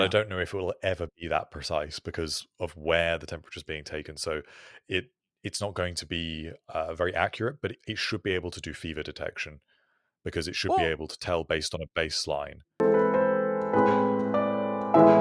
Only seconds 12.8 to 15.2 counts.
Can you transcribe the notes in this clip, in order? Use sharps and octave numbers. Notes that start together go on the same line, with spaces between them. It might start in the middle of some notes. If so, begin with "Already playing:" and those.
Already playing: E3 G#3 C4 A4 C5
B4
C5
A2 G#3 C4 B4
D5
A2 E3 G#3 B3 E5